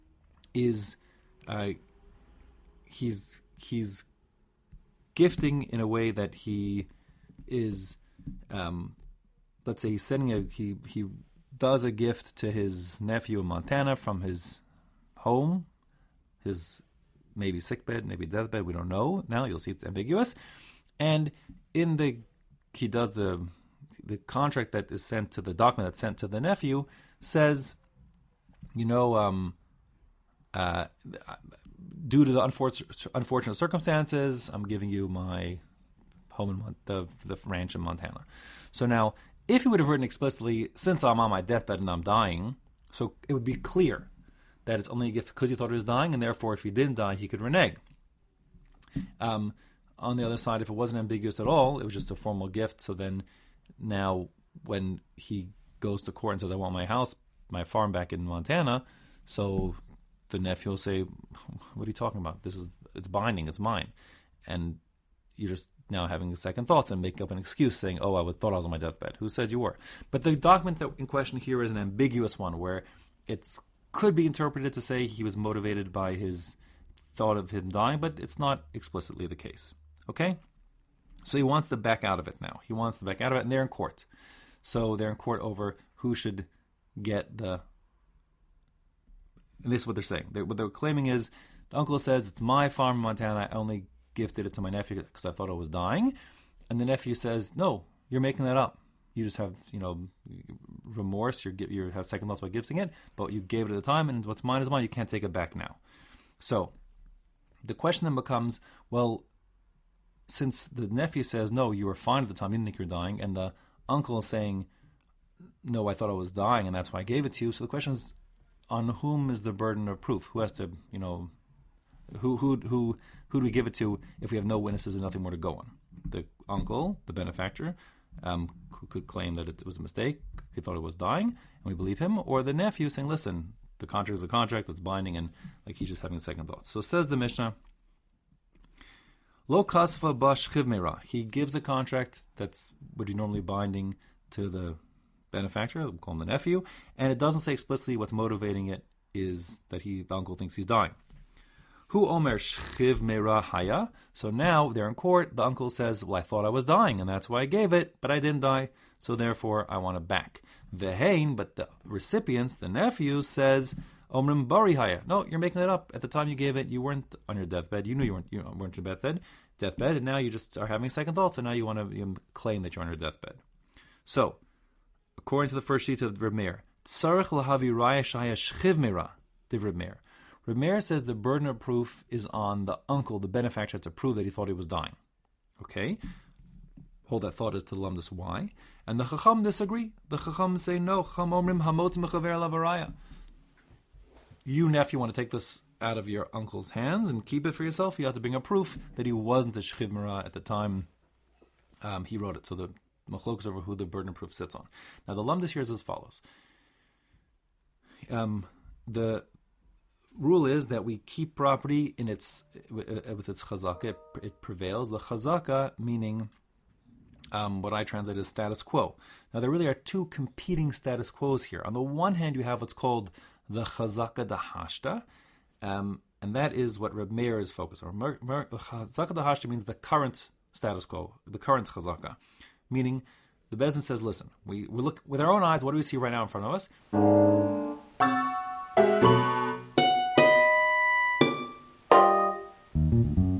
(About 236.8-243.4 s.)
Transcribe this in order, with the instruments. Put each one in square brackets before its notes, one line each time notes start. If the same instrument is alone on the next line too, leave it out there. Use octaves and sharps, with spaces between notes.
[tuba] G#2 [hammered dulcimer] D3 G#3 A#3
[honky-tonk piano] F#5 C#6 E6 A6
G#3 F#4 G4 E5 F#5
B2 F#3 A4 B5 C#6 F#7
[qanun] F#5
[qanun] D#5 [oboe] B5
[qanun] D6
[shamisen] G3 F4 [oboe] D#5
[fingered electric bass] D#2
A#2
D2
F#2